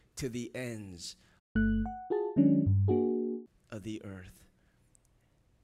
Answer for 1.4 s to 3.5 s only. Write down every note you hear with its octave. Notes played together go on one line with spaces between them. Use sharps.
G1 A3 F#6
F#5
F4 F#4 G#4 A5
D#3 F#3 G#3 C#4 D4
G2
A#3 D4 F#4 G#4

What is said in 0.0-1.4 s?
to the ends